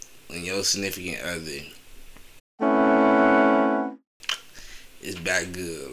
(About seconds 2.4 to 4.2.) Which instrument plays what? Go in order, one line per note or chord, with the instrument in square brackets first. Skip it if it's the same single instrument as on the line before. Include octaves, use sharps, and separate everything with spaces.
[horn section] A3 C4 C#4 E4 B4 F#5